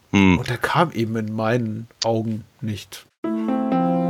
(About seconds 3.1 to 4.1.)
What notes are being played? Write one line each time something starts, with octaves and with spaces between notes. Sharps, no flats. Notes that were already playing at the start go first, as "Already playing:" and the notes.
A3 E4
C4
F3 C4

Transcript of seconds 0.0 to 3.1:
Hm. Und der kam eben in meinen Augen nicht.